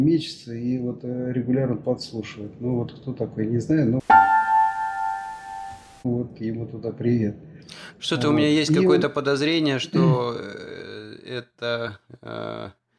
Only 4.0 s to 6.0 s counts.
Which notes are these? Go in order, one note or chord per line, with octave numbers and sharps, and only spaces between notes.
G5 A5 F6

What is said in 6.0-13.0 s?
вот ему туда привет. Что-то вот. у меня есть какое-то вот... подозрение, что это